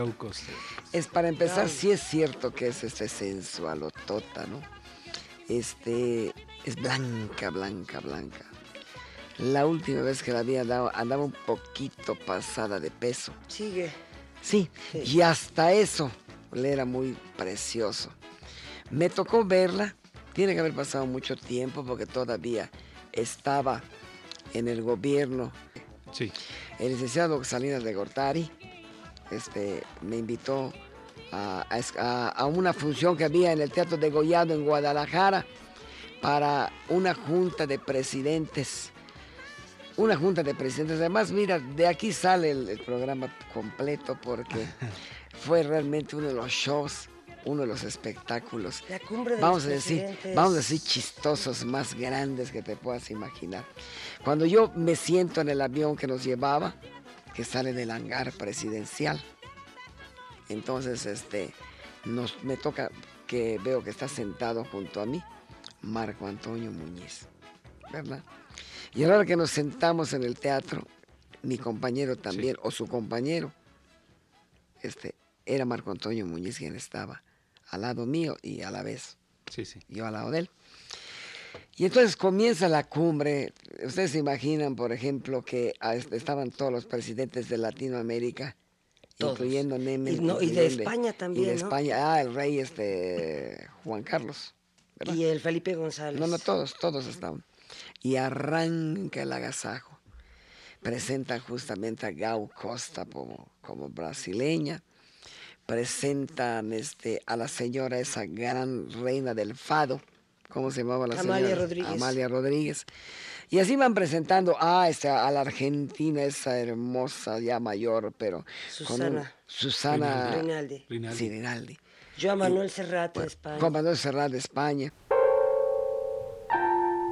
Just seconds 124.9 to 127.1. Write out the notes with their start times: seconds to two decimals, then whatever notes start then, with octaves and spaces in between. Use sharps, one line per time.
125.11 A4 A#4 C5 C#5 G5
126.50 F4 G5 A5 A#5